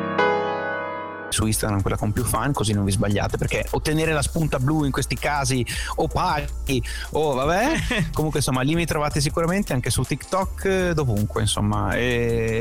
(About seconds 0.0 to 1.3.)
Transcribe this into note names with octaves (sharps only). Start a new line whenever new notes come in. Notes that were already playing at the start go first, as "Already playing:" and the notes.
Already playing: G2 E3 A#3 D#4 C#5
G#4 B4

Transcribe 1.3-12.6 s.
su Instagram quella con più fan, così non vi sbagliate perché ottenere la spunta blu in questi casi o paghi o vabbè, comunque insomma lì mi trovate sicuramente anche su TikTok, dovunque insomma e